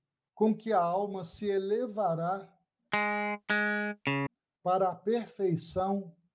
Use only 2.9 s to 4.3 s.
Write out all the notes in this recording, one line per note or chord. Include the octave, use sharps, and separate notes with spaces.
G#3
G#3
C#3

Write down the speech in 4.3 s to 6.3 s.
para a perfeição